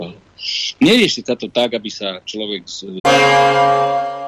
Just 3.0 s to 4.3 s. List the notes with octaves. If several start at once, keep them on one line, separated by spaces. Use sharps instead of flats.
C#3 A#3 C4